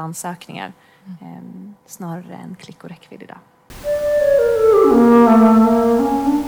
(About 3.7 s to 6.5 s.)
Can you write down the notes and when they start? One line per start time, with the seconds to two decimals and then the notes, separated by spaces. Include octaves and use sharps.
3.84 D5
4.20 C#5
4.38 A#4
4.55 A4
4.73 G4
4.84 C#4
4.91 A#3
5.27 A3
5.62 A#3
5.99 C#4
6.25 D4